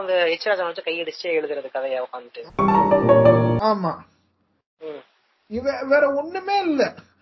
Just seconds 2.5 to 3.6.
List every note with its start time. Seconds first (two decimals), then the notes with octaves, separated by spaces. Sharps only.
2.59 G3 C#6
2.68 A5
2.75 A#5
2.80 G3
2.91 D5
3.02 A#2
3.09 C#5
3.25 A#2 D5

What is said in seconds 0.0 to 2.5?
அந்த எச்ராஜன் வச்சு கையடிச்சு எழுதுறது கதையை உட்காந்துட்டு.